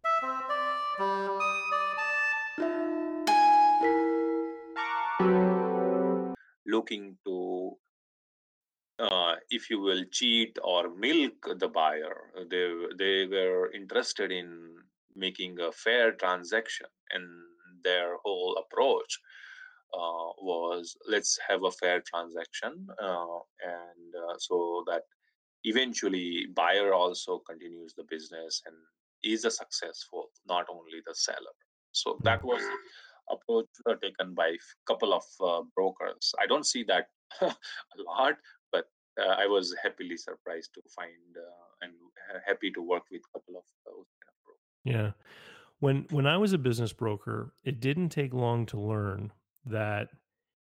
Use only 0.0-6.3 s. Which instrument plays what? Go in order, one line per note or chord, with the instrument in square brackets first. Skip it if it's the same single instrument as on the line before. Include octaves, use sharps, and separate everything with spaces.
[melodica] E5
C4
D5
G3
D#6
D5
A5
[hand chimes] D#4 F4 E5
[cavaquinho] G#5
[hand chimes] E4 A#4 B6
[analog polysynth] F5 A5 A#5 C#6 D6 F#6
F#3 C4 F#4 G4 A4 B4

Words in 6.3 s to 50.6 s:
looking to uh, if you will cheat or milk the buyer. They they were interested in making a fair transaction and their whole approach uh, was let's have a fair transaction uh, and uh, so that eventually buyer also continues the business and is a successful not only the seller. So that was approach uh, taken by a couple of uh, brokers. I don't see that a lot but uh, i was happily surprised to find and happy to work with a couple of those kind of brokers. yeah. When when i was a business broker it didn't take long to learn that